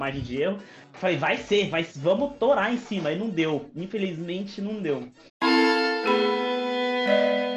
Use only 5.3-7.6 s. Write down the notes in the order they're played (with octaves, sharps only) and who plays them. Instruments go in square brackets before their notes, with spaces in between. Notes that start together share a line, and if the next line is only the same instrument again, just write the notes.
[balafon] C4 E4 B5 [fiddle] A4 F5
[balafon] A3 G#4 B5 [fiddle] B3
[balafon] G#3 D5 D#5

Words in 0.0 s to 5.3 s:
margem de erro. Falei, vai ser, vai, vamos torar em cima. Aí não deu, infelizmente não deu.